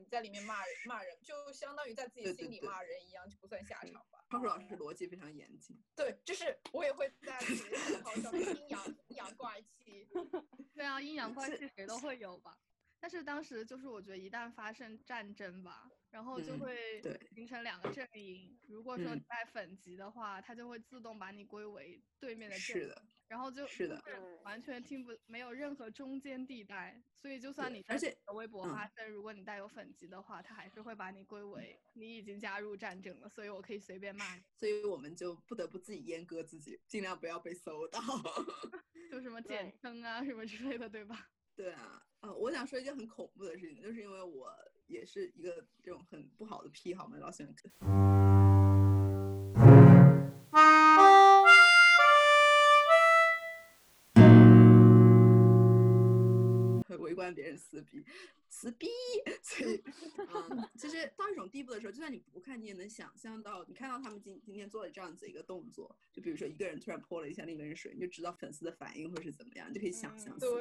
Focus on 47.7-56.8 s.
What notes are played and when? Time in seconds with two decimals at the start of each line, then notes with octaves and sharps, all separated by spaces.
47.82 G2
49.57 A#2 C#3 F3
50.55 D#4
50.97 G4
51.45 F5
51.99 D5
52.88 E5
54.16 A#2 F#3 D#4